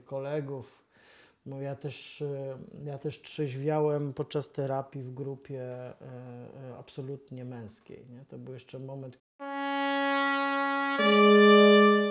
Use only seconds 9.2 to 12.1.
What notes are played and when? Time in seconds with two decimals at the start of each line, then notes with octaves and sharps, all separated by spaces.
9.41 C#4
10.99 G#3 D5